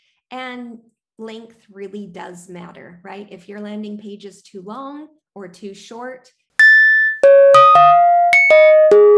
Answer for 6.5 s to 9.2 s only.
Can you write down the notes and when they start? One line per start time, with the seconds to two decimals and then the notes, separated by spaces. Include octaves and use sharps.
6.59 A6
7.23 C#5
7.54 D#6
7.75 F5
8.33 C#7
8.51 D#5
8.91 G#4